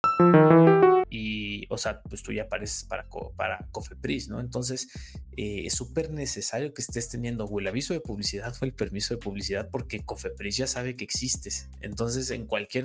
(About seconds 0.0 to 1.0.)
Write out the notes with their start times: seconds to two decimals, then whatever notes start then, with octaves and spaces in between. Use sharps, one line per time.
0.04 E6
0.20 F3
0.34 D#3
0.50 E3
0.67 G4
0.82 F#4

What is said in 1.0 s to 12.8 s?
y, o sea, pues tú ya apareces para, para Cofepris, ¿no? Entonces, eh, es súper necesario que estés teniendo, o el aviso de publicidad fue el permiso de publicidad porque Cofepris ya sabe que existes. Entonces, en cualquier